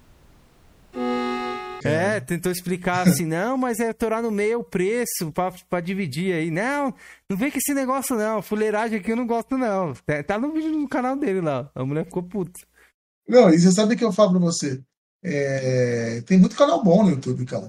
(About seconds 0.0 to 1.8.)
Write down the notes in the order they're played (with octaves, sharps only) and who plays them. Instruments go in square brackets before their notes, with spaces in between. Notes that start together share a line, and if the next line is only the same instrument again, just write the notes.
[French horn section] B3 [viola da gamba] F#4 G#4